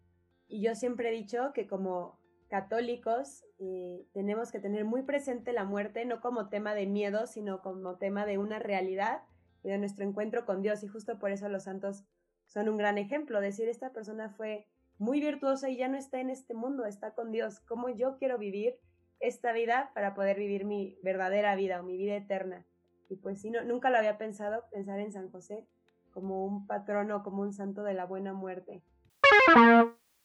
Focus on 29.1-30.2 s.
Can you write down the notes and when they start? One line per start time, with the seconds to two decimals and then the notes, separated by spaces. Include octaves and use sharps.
29.24 C#5
29.32 G#4
29.40 C5
29.48 E4
29.56 A#3